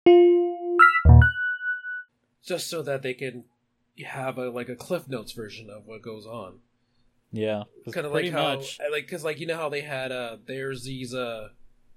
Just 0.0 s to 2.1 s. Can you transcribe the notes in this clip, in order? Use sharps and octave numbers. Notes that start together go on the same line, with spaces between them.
F4
E6 F6 B6
D#2 A#2
F#6